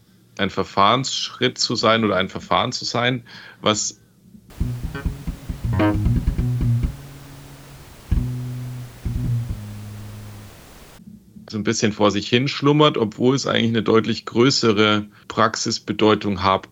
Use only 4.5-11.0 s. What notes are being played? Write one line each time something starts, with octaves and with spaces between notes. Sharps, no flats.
B2
D#3
C#3
C#3
C#3
C#3
A#2
F#2
G#2
G#2
A#2
C#3
C#3
B2
A#2
C#3
A#2
B2
A#2
B2
A#2
G#2